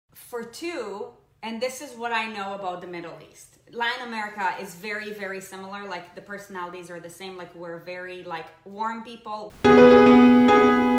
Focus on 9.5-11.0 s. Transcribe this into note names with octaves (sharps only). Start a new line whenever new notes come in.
B3 G#4
B4
G#4
B3
B3 G#4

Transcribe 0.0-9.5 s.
For two, and this is what I know about the Middle East. Latin America is very, very similar. Like the personalities are the same. Like we're very like warm people.